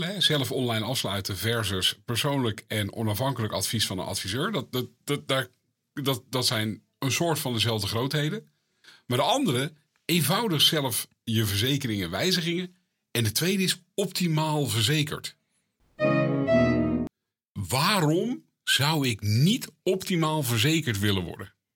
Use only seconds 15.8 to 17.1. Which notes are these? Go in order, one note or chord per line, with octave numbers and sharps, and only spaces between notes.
C#3 E3 G#3 C#4 D#5
E2 B2 A#3 D#4 E5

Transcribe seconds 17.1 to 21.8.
Waarom zou ik niet optimaal verzekerd willen worden?